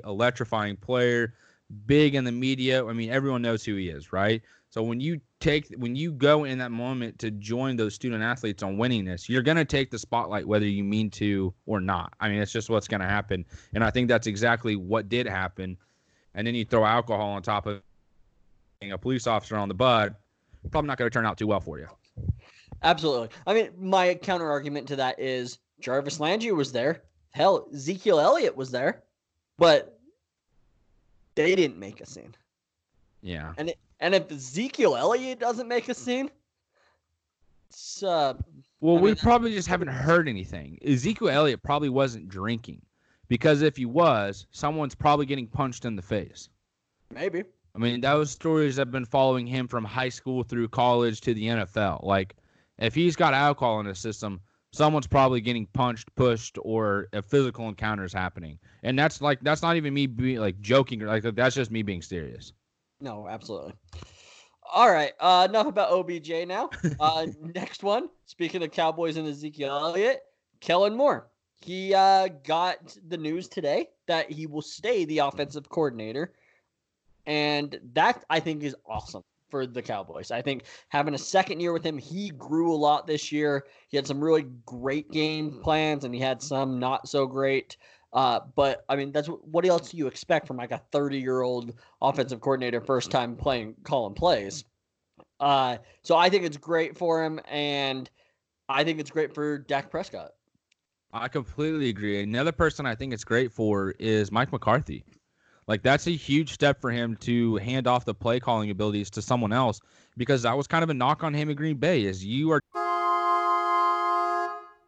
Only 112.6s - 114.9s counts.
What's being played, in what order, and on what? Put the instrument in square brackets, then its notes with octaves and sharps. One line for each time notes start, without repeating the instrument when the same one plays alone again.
[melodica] F4 G#4 [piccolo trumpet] C6